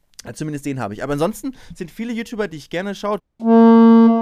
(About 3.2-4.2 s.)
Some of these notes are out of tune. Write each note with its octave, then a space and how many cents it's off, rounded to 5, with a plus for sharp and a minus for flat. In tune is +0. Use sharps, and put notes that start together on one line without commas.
A#3 -35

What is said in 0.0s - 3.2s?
Zumindest den habe ich. Aber ansonsten sind viele YouTuber, die ich gerne schaue.